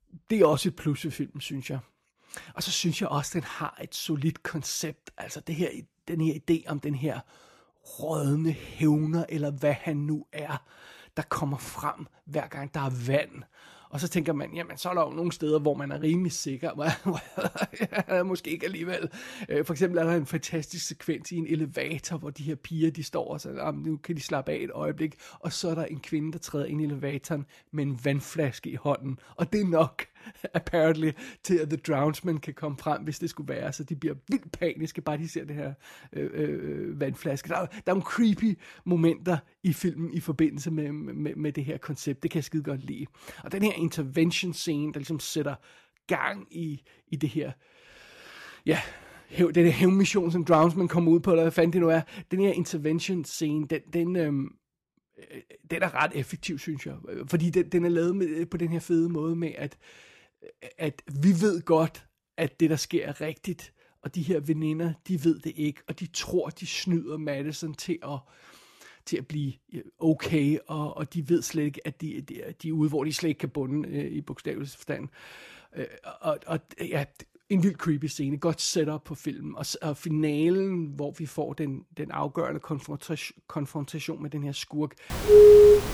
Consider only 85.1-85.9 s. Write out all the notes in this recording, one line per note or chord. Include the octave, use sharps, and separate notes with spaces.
G#4